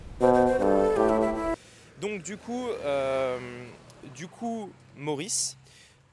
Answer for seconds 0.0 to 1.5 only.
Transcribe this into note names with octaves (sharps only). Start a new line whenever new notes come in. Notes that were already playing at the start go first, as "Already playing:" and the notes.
B2 C5
C5
C5
G2 A4 C5
A2 G4
E4
E4
E4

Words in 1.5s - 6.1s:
Donc du coup, du coup Maurice,